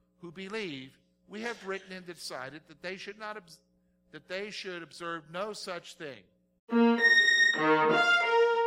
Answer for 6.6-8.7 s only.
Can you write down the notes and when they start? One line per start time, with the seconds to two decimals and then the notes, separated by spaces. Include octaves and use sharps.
6.71 A#3
7.00 A#6
7.58 D#3
7.94 F5
8.25 A#4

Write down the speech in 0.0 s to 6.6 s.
who believe, we have written and decided that they should not that they should observe no such thing,